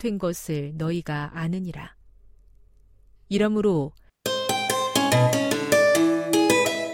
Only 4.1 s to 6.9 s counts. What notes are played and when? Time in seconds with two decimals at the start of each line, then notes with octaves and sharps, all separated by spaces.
4.26 C5
4.49 G5
4.70 C5
4.95 C#4
5.12 B2
5.33 C#4
5.51 D3
5.72 D5
5.95 E3
6.33 G#4
6.50 B4
6.66 E5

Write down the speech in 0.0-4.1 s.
된 것을 너희가 아느니라. 이러므로